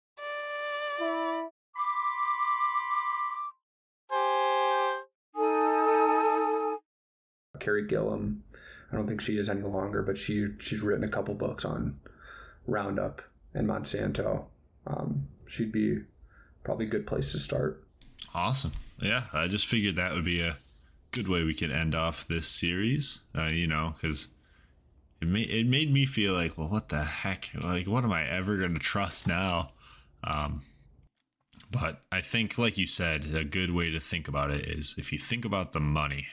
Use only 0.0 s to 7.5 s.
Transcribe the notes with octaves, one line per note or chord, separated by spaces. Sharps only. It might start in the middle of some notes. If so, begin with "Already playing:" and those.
D5
E4
B5 C6 D6
G4 C5 G#5
D#4 A4 G#5 D#6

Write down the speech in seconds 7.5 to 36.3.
Carey Gillam i don't think she is any longer but she she's written a couple books on roundup and monsanto um, she'd be probably a good place to start Awesome. Yeah, I just figured that would be a good way we could end off this series. Uh, you know, because it made it made me feel like, well, what the heck? Like, what am I ever going to trust now? Um, but I think, like you said, a good way to think about it is if you think about the money,